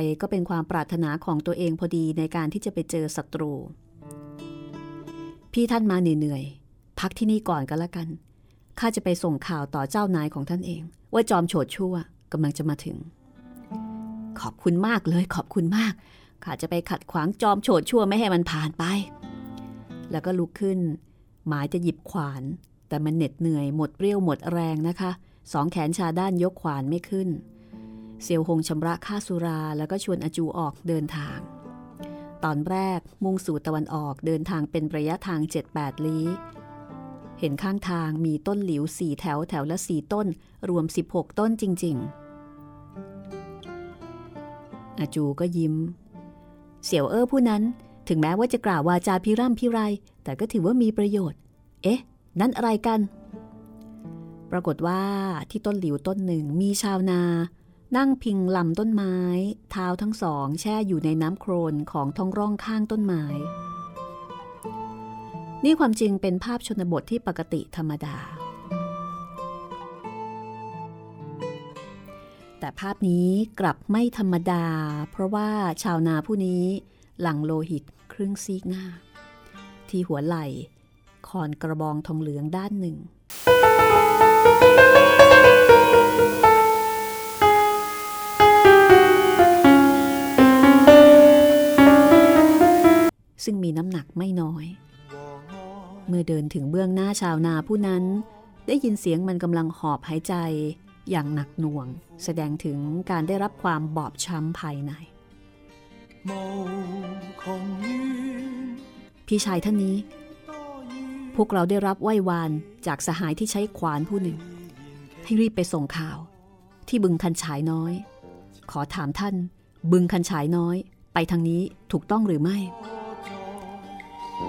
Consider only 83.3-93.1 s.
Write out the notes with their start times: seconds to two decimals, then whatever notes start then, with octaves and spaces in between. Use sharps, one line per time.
83.47 B4
83.63 A4
83.79 A4
83.90 G#4
83.96 A4
84.21 A4
84.45 A#4
84.62 B4
84.78 C5
84.95 C#5
85.19 C#5
85.31 C5
85.44 B4
85.69 A#4
85.93 A#4
86.19 A#4
86.43 A4
87.42 G#4
88.40 G#4
88.65 G4
88.90 F#4
89.39 F4
89.64 C#4
90.38 C4
90.63 C#4
90.87 D4
91.78 C#4
91.87 D4
92.11 E4
92.36 D#4
92.61 F4
92.84 E4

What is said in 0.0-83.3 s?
ก็เป็นความปรารถนาของตัวเองพอดีในการที่จะไปเจอศัตรูพี่ท่านมาเหนื่อยๆพักที่นี่ก่อนก็แล้วกันข้าจะไปส่งข่าวต่อเจ้านายของท่านเองว่าจอมโฉดชั่วกำลังจะมาถึงขอบคุณมากเลยขอบคุณมากข้าจะไปขัดขวางจอมโฉดชั่วไม่ให้มันผ่านไปแล้วก็ลุกขึ้นหมายจะหยิบขวานแต่มันเหน็ดเหนื่อยหมดเรี่ยวหมดแรงนะคะสองแขนชาด้านยกขวานไม่ขึ้นเซียวหงชำระค่าสุราแล้วก็ชวนอจูออกเดินทางตอนแรกมุ่งสู่ตะวันออกเดินทางเป็นระยะทาง 7-8 ลี้ เห็นข้างทางมีต้นหลิวสี่แถวแถวละสี่ต้น รวม 16 ต้นจริง ๆอาจูก็ยิ้มเสี่ยวเอ้อผู้นั้นถึงแม้ว่าจะกล่าววาจาพิร่ำพิไรแต่ก็ถือว่ามีประโยชน์เอ๊ะนั่นอะไรกันปรากฏว่าที่ต้นหลิวต้นหนึ่งมีชาวนานั่งพิงลำต้นไม้เท้าทั้งสองแช่อยู่ในน้ำโครนของท้องร่องข้างต้นไม้นี่ความจริงเป็นภาพชนบทที่ปกติธรรมดาแต่ภาพนี้กลับไม่ธรรมดาเพราะว่าชาวนาผู้นี้หลังโลหิตครึ่งซีกหน้าที่หัวไหล่คอนกระบองทองเหลืองด้านหนึ่ง